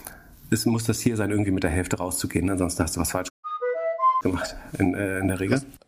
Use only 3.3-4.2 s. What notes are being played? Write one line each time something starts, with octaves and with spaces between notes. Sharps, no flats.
D#6
B4
E5
C6